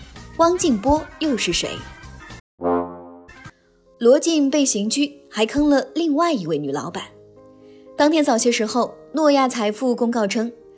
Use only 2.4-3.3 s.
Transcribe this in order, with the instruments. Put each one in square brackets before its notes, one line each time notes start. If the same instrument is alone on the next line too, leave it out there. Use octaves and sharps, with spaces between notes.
[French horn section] F2